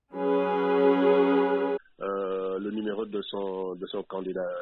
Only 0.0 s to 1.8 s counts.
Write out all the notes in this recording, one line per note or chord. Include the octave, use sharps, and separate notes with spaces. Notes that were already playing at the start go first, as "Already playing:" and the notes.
F#3 C#4 G#4 B4